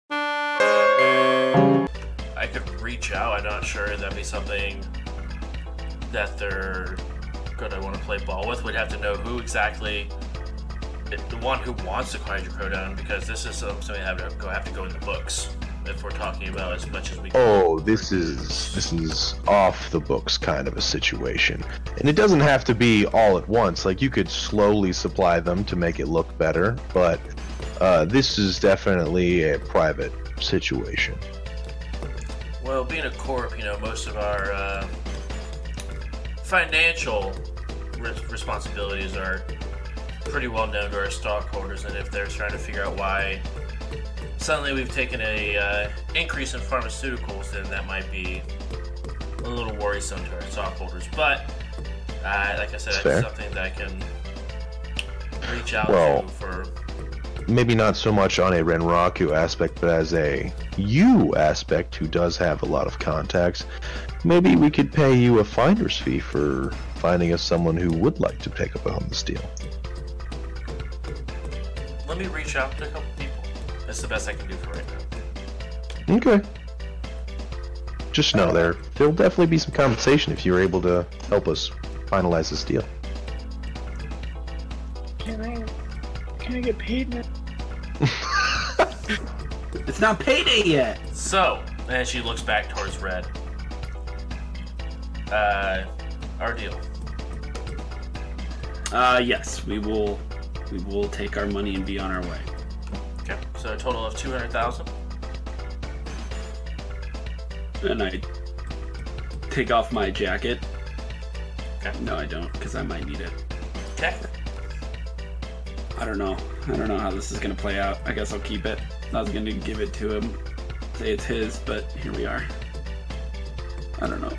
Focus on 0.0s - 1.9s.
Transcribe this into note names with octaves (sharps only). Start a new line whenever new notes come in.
D4
G#3 C5 C#5
C3 C7
C#3 G3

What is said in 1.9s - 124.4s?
I could reach out. I'm not sure that'd be something that they're gonna want to play ball with. We'd have to know who exactly the one who wants to hydrocodone because this is something that have to go have to go in the books if we're talking about as much as we can. Oh, this is this is off the books kind of a situation. And it doesn't have to be all at once. Like you could slowly supply them to make it look better, but uh, this is definitely a private situation. Well, being a corp, you know, most of our uh, financial responsibilities are pretty well known to our stockholders, and if they're trying to figure out why suddenly we've taken a uh, increase in pharmaceuticals, then that might be a little worrisome to our stockholders. But uh, like I said, that's something that I can reach out Well- to for. Maybe not so much on a Renraku aspect, but as a you aspect who does have a lot of contacts, maybe we could pay you a finder's fee for finding us someone who would like to pick up a this deal. Let me reach out to a couple people. That's the best I can do for right now. Okay. Just know there there'll definitely be some compensation if you're able to help us finalize this deal. Can I, can I get paid now? It's not payday yet. So, and she looks back towards Red. Uh, our deal. Uh, yes, we will. We will take our money and be on our way. Okay, so a total of 200,000. And I take off my jacket. Okay. No, I don't, because I might need it. Okay. I don't know. I don't know how this is gonna play out. I guess I'll keep it. I was gonna give it to him, say it's his, but here we are. I don't know.